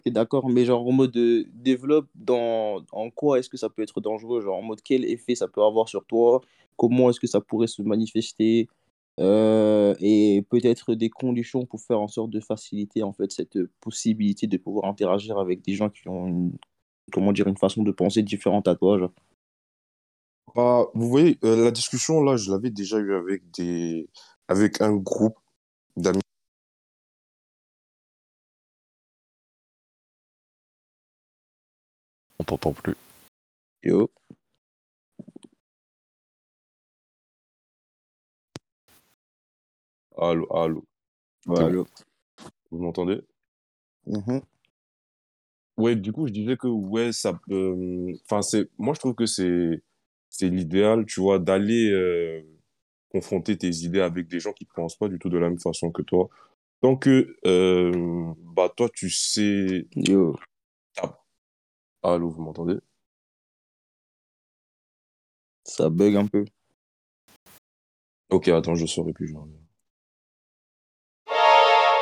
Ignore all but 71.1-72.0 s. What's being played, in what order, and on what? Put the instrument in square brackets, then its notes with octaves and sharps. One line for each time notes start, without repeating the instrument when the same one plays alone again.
[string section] A4 A#4 C#5 D#5 F5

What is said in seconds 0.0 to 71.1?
que tu es d'accord, mais genre en mode euh, développe dans en quoi est-ce que ça peut être dangereux, genre en mode quel effet ça peut avoir sur toi, comment est-ce que ça pourrait se manifester, euh, et peut-être des conditions pour faire en sorte de faciliter en fait cette possibilité de pouvoir interagir avec des gens qui ont une, comment dire, une façon de penser différente à toi, genre. Bah, vous voyez, euh, la discussion, là, je l'avais déjà eu avec des, avec un groupe d'amis. On t'entend plus. Yo. Allô, allô. Voilà. Vous m'entendez? Mhm. Ouais, du coup, je disais que, ouais, ça peut, enfin, c'est, moi, je trouve que c'est, c'est l'idéal, tu vois, d'aller, euh, confronter tes idées avec des gens qui pensent pas du tout de la même façon que toi. Tant que, euh, bah, toi, tu sais. Yo, Allô, vous m'entendez? ça bug un peu. Ok, attends, je puis je reviens.